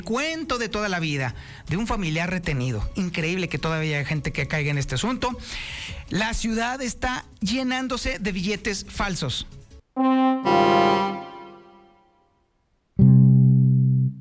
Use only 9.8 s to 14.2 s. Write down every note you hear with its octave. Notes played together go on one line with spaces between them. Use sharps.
C4
G#1 C#3 G3 F4
C3 G3